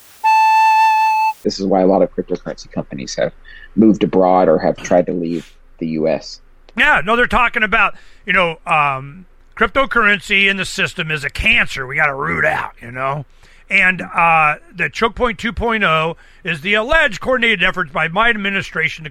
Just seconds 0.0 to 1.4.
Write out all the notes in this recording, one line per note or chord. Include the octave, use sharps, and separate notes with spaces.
A5